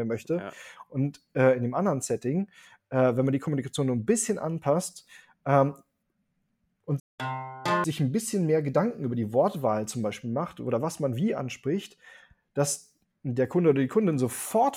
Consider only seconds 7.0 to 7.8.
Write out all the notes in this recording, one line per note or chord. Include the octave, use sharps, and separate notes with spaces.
C3
F3 G#3